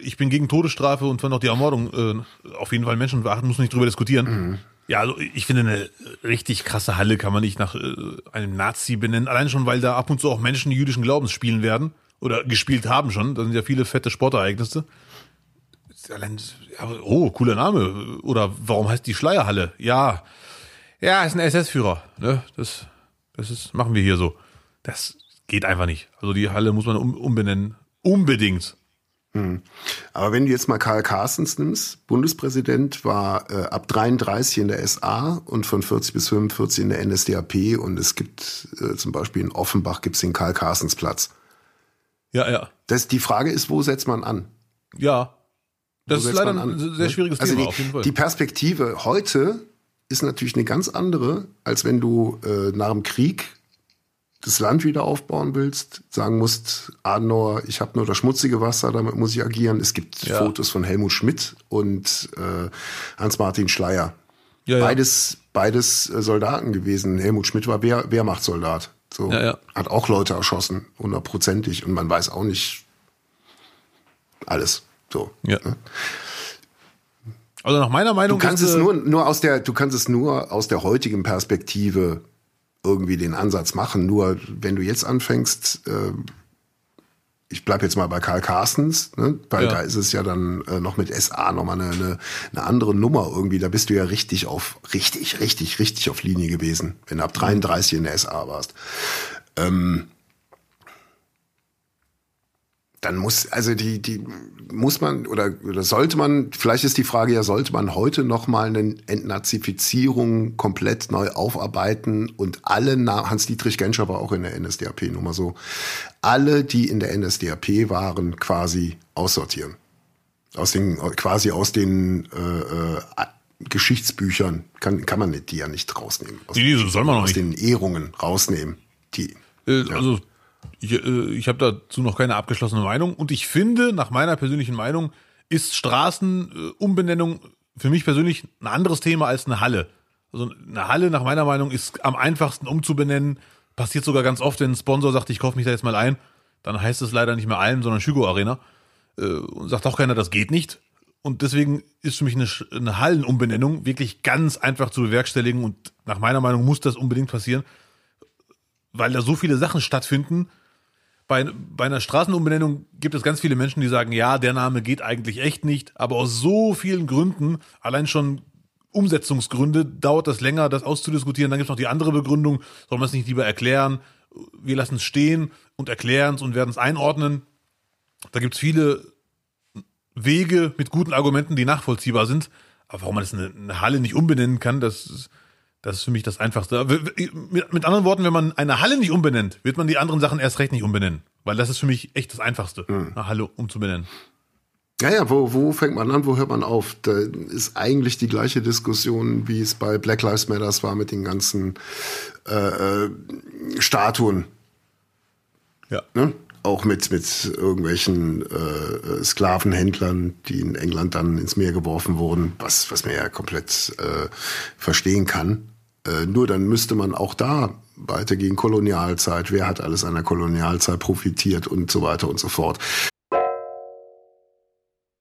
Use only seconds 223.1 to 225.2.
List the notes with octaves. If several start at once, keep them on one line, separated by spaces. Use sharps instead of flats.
F#4 A#4 C#5 D#5 F5 F#5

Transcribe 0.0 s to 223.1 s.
Ich bin gegen Todesstrafe und fand auch die Ermordung äh, auf jeden Fall menschenverachtend, muss man nicht drüber diskutieren. Ja, also ich finde eine richtig krasse Halle kann man nicht nach äh, einem Nazi benennen, allein schon, weil da ab und zu auch Menschen jüdischen Glaubens spielen werden oder gespielt haben schon. Da sind ja viele fette Sportereignisse. Allein, ja, oh, cooler Name. Oder warum heißt die Schleierhalle? Ja, ja, ist ein SS-Führer. Ne? Das, das ist, machen wir hier so. Das geht einfach nicht. Also die Halle muss man um, umbenennen. Unbedingt. Aber wenn du jetzt mal Karl Carstens nimmst, Bundespräsident war äh, ab 33 in der SA und von 40 bis 45 in der NSDAP und es gibt äh, zum Beispiel in Offenbach gibt's den Karl Carstens Platz. Ja, ja. Das, die Frage ist, wo setzt man an? Ja. Das Wo ist leider ein sehr schwieriges also Thema, die, auf jeden Fall. Die Perspektive heute ist natürlich eine ganz andere, als wenn du äh, nach dem Krieg das Land wieder aufbauen willst, sagen musst, Adenauer, ich habe nur das schmutzige Wasser, damit muss ich agieren. Es gibt Ja. Fotos von Helmut Schmidt und äh, Hans-Martin Schleier. Ja, ja. Beides, beides äh, Soldaten gewesen. Helmut Schmidt war Wehr, Wehrmachtssoldat. So. Hat auch Leute erschossen, hundertprozentig. Und man weiß auch nicht alles. So. Ja. Also nach meiner Meinung Du kannst ist, es äh, nur, nur aus der, du kannst es nur aus der heutigen Perspektive irgendwie den Ansatz machen. Nur wenn du jetzt anfängst, äh, ich bleib jetzt mal bei Karl Carstens, ne? weil Ja. da ist es ja dann äh, noch mit SA nochmal eine, eine, eine andere Nummer irgendwie. Da bist du ja richtig auf, richtig, richtig, richtig auf Linie gewesen, wenn du ab 33 in der SA warst. Ähm, dann muss, also die, die muss man oder, oder sollte man, vielleicht ist die Frage ja, sollte man heute nochmal eine Entnazifizierung komplett neu aufarbeiten und alle, Hans-Dietrich Genscher war auch in der NSDAP, nur mal so, alle, die in der NSDAP waren, quasi aussortieren. Aus den, quasi aus den äh, äh, Geschichtsbüchern kann, kann man die ja nicht rausnehmen. Aus, nee, so soll man aus nicht. den Ehrungen rausnehmen. Die, äh, also Ich, äh, ich habe dazu noch keine abgeschlossene Meinung und ich finde, nach meiner persönlichen Meinung, ist Straßenumbenennung für mich persönlich ein anderes Thema als eine Halle. Also eine Halle nach meiner Meinung ist am einfachsten umzubenennen. Passiert sogar ganz oft, wenn ein Sponsor sagt, ich kaufe mich da jetzt mal ein, dann heißt es leider nicht mehr Alm, sondern Schügo Arena. Äh, und sagt auch keiner, das geht nicht. Und deswegen ist für mich eine, eine Hallenumbenennung wirklich ganz einfach zu bewerkstelligen und nach meiner Meinung muss das unbedingt passieren, weil da so viele Sachen stattfinden. Bei, bei einer Straßenumbenennung gibt es ganz viele Menschen, die sagen, ja, der Name geht eigentlich echt nicht, aber aus so vielen Gründen, allein schon Umsetzungsgründe, dauert das länger, das auszudiskutieren. Dann gibt es noch die andere Begründung, soll man es nicht lieber erklären? Wir lassen es stehen und erklären es und werden es einordnen. Da gibt es viele Wege mit guten Argumenten, die nachvollziehbar sind. Aber warum man das eine, eine Halle nicht umbenennen kann, das ist, das ist für mich das Einfachste. Mit, anderen Worten, wenn man eine Halle nicht umbenennt, wird man die anderen Sachen erst recht nicht umbenennen. Weil das ist für mich echt das Einfachste, mhm. eine Halle umzubenennen. Ja, ja, wo, wo fängt man an, wo hört man auf? Da ist eigentlich die gleiche Diskussion, wie es bei Black Lives Matters war mit den ganzen äh, äh, Statuen. Ja. Ne? auch mit, mit irgendwelchen äh, Sklavenhändlern, die in England dann ins Meer geworfen wurden, was, was man ja komplett äh, verstehen kann. Äh, nur dann müsste man auch da weiter gegen Kolonialzeit, wer hat alles an der Kolonialzeit profitiert und so weiter und so fort.